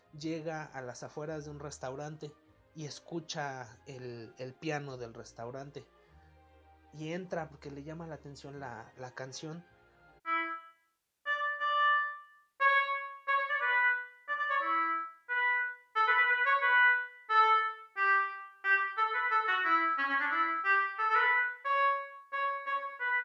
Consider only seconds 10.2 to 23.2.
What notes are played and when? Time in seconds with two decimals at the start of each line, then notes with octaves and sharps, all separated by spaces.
10.26 E4
11.26 D5
11.60 D5
12.60 C#5
13.28 C#5
13.38 C#5
13.50 D5
13.61 B4
14.28 D5
14.39 D5
14.50 C#5
14.62 E4
15.29 B4
15.95 A4
16.07 B4
16.18 B4
16.29 B4
16.46 C#5
16.62 B4
17.30 A4
17.97 G4
18.64 G4
18.97 A4
19.14 B4
19.31 A4
19.48 F#4
19.64 E4
19.98 C#4
20.09 C#4
20.20 D4
20.31 E4
20.65 G4
20.98 A4
21.09 A4
21.16 B4
21.65 C#5
22.33 C#5
22.67 C#5
23.00 B4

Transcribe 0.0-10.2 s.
llega a las afueras de un restaurante y escucha el, piano del restaurante. Y entra porque le llama la atención la, canción.